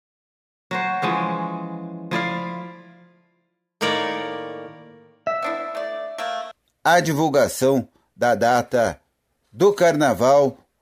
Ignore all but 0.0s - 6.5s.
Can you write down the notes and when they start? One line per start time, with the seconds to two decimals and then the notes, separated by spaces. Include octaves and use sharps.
0.71 F#3 F#4 C5
1.02 E3 F3 G#3 C#4
2.11 F3 E4 D5 F5
3.81 A2 D#3 A#3 A#4 C#5 D5
5.27 E5
5.42 B3 D4 E4
5.75 A3 D5
6.18 A3 A#3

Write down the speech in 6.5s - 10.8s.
a divulgação da data do Carnaval,